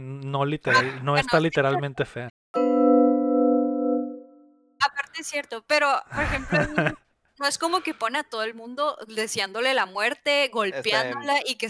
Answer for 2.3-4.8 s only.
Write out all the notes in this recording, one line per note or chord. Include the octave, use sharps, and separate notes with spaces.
B3 D4 B4 C5 F5 E6